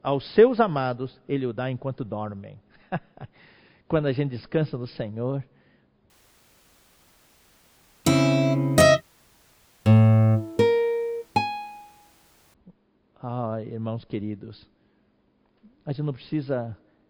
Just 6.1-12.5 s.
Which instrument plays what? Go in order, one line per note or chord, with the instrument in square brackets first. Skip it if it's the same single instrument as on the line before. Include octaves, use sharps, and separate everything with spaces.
[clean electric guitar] C#3 C4 C#4 [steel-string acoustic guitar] E4
[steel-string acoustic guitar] D#5 E5
[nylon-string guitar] A2
A#4
G#5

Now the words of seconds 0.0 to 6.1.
Aos seus amados, ele o dá enquanto dormem. Quando a gente descansa no Senhor,